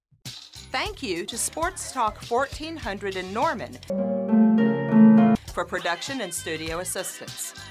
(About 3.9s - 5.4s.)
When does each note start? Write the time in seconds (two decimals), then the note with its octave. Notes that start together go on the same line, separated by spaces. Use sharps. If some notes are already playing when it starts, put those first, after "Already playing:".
Already playing: G3 C#5
3.98 A#2
4.28 F3 A3
4.58 C#3 A#4
4.88 E3 A3
5.17 A2 F4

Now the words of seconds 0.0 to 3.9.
Thank you to Sports Talk 1400 in Norman